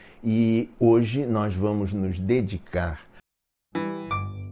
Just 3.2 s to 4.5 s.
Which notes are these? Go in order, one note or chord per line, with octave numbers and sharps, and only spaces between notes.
E3 G3
G1 D6